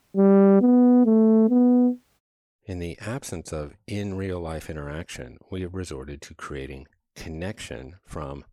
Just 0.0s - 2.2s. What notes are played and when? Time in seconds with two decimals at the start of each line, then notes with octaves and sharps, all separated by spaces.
0.17 G3
0.61 B3
1.05 A3
1.49 B3